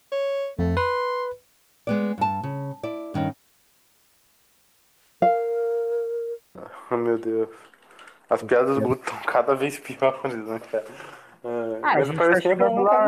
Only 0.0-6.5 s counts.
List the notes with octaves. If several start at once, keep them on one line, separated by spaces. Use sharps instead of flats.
C#5
F2 A3
B4 C6
G#3 B3 D5
G2 A5
C#3
E4 D5
G2 D#3 C#4 D#4
A#4 F5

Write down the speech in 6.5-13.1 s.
Oh, meu Deus. As piadas do Guto estão cada vez piores, né, cara? É, Ah, mas o gente Paris tá Campbell é um cara lá.